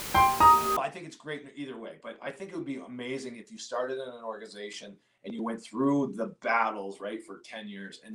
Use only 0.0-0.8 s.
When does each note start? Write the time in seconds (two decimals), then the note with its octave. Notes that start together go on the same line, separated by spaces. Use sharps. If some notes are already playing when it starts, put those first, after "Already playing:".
0.14 A#3 G4 A#4 D#5 G5 C6
0.40 A#5 D#6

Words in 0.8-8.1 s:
I think it's great either way, but I think it would be amazing if you started in an organization and you went through the battles, right, for 10 years and